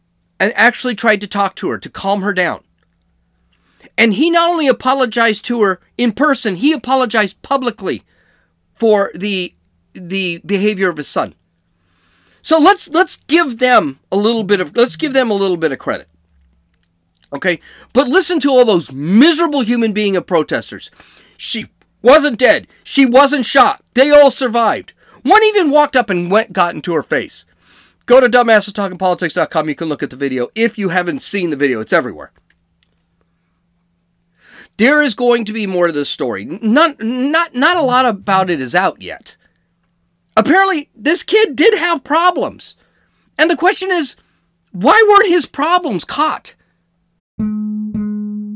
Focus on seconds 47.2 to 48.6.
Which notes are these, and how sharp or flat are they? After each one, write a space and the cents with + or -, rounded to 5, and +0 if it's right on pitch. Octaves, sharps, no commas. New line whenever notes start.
G#3 +35
G#3 +10